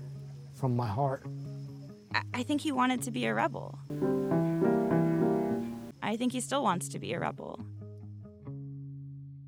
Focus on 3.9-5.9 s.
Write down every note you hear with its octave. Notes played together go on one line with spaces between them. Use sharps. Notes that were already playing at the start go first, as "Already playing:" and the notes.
Already playing: D3 G3
G3 C4
E3
G3 A#3
E3
G3 A#3
A#2